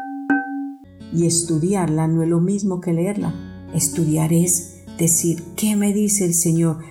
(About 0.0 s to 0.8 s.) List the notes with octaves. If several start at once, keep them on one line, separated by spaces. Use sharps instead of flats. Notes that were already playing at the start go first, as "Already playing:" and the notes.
Already playing: C#4
C#4